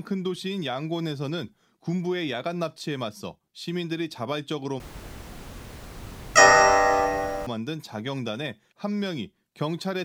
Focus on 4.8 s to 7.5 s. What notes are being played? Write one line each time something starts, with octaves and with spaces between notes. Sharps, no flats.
G2 D#5 E5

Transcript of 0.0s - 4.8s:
큰 도시인 양곤에서는 군부의 야간 납치에 맞서 시민들이 자발적으로